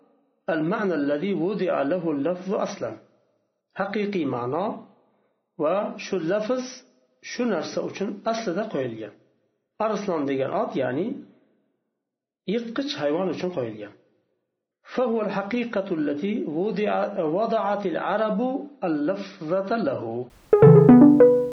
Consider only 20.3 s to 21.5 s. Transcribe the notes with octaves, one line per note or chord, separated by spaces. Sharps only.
G#4
C#3 E3 A4
G#4
B3
D4
B4